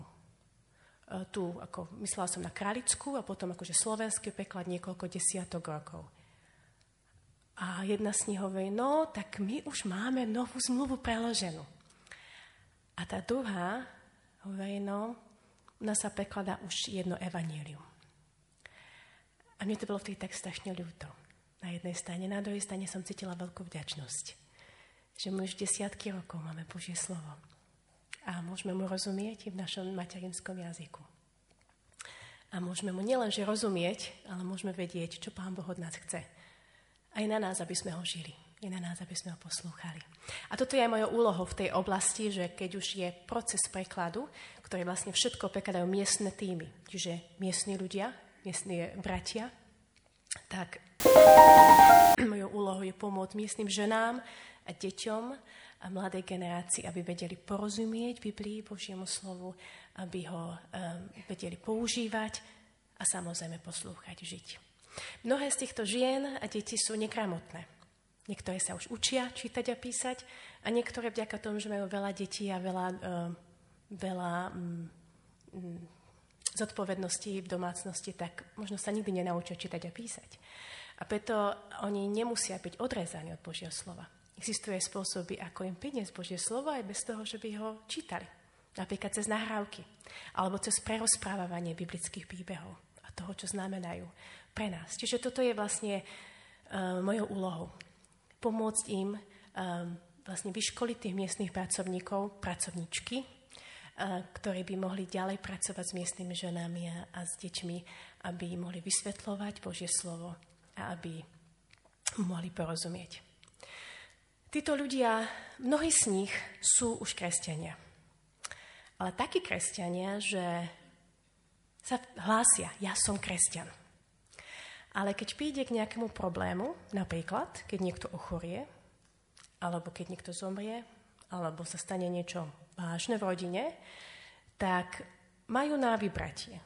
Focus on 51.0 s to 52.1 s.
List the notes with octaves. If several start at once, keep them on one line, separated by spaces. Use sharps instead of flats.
C5
D#5
G5
A#5
G5
A#5
A#5
G5
F5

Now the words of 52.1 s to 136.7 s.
mojou úlohou je pomôcť miestnym ženám a deťom a mladej generácii, aby vedeli porozumieť Biblii, Božiemu slovu, aby ho um, vedeli používať a samozrejme poslúchať, žiť. Mnohé z týchto žien a detí sú nekramotné. Niektoré sa už učia čítať a písať a niektoré vďaka tomu, že majú veľa detí a veľa, uh, veľa um, um, zodpovedností v domácnosti, tak možno sa nikdy nenaučia čítať a písať. A preto oni nemusia byť odrezaní od Božieho slova. Existuje spôsoby, ako im priniesť Božie slovo aj bez toho, že by ho čítali. Napríklad cez nahrávky alebo cez prerozprávanie biblických príbehov. A toho, čo znamenajú pre nás. Čiže toto je vlastne uh, mojou úlohou. Pomôcť im um, vlastne vyškoliť tých miestnych pracovníkov, pracovníčky, uh, ktorí by mohli ďalej pracovať s miestnymi ženami a, a s deťmi, aby mohli vysvetľovať Božie slovo a aby mohli porozumieť. Títo ľudia, mnohí z nich sú už kresťania. Ale takí kresťania, že sa hlásia, ja som kresťan. Ale keď príde k nejakému problému, napríklad, keď niekto ochorie, alebo keď niekto zomrie, alebo sa stane niečo vážne v rodine, tak majú na vybratie.